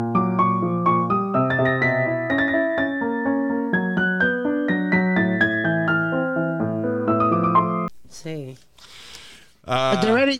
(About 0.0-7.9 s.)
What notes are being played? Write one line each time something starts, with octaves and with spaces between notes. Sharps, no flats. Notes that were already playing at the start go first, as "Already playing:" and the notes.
Already playing: A#2
F#3 D6
A#2 C#6
F3
A#2 C#6
G3 D#6
C3 E6
A6
C3
A#6
B2 B6
E4
C#4 A#6
A6
A#6
E4
C#4 A6
A#3
C#4
A#3
F#3 G#6
F#3 F#6
B3 G6
D4
F#3 A#6
F#3 B6
A2 A6
A2 G#6
E3 G6
E3 F6
C4
E3
A2
B3
A2 E6
D#6
F3 D6
D6
A3 C6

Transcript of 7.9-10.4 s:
Sí. Ah,